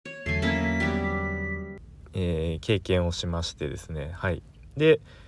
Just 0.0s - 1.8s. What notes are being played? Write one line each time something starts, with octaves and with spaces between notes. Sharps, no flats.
C#5
E2 D3 F#3 A3 G#5 C7
A#3 C#4 E4 B6
G3 B3 G4
B6